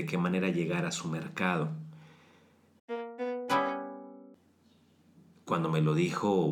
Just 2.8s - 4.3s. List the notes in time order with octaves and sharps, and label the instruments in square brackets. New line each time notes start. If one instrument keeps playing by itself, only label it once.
[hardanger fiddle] A#3
B3
[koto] G3 B3 E4 G4 B4 [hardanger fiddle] C#4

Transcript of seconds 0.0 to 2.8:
qué manera llegar a su mercado.